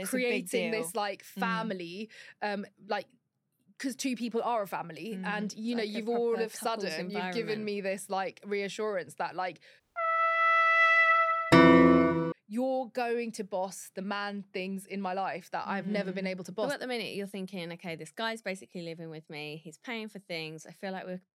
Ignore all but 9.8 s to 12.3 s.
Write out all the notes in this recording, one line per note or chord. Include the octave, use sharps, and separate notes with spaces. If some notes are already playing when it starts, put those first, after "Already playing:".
E5
F2 E3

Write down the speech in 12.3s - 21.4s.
you're going to boss the man things in my life that I've never been Mm. able to boss. at the minute, you're thinking, okay, this guy's basically living with me. He's paying for things. I feel like we're